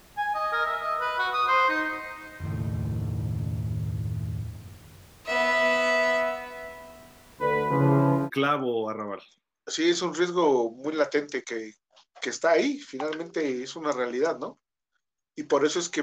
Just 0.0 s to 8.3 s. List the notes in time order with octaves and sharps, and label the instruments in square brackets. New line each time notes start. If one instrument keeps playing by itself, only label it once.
[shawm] G#5
D#5
A#4
E5
D#5
B4
F#4
D#6
C5
D#4
[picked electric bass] F#1 D#2 A2
[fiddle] B3 E5
[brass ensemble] D2 B4
C#3 E3 F3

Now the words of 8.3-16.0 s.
clavo, Arrabal. Sí, es un riesgo muy latente que, está ahí, finalmente es una realidad, ¿no? Y por eso es que